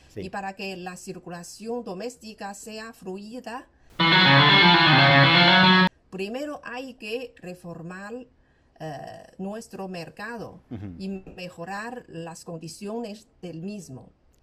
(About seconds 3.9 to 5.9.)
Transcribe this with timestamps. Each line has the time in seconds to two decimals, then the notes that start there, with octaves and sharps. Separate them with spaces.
4.00 E3
4.12 F#3
4.25 C#3
4.37 D3
4.49 G3
4.62 F3
4.74 E3
4.86 D#3
4.92 C3
4.98 C#3
5.10 C#3
5.23 E3
5.35 F3
5.47 F#3
5.63 F#3